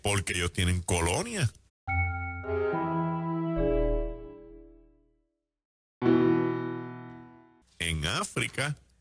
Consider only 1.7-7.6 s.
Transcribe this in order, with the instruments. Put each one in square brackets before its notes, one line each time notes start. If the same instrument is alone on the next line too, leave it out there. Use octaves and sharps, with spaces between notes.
[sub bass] F2 [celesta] G5 F6 C#7
[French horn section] C3 G#4 D#5 [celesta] F6
[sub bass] E3 [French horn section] E4 [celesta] G5 B5
[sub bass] D#1 [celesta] D4 G#4 D5
[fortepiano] B2 E3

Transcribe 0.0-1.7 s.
Porque ellos tienen colonias